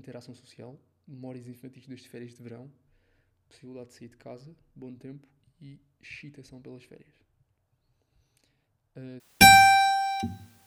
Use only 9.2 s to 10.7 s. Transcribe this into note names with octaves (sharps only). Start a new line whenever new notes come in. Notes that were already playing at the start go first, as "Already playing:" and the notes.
G5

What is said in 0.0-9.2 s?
interação social, memórias infantis das férias de verão, possibilidade de sair de casa, bom tempo e excitação pelas férias. Uh,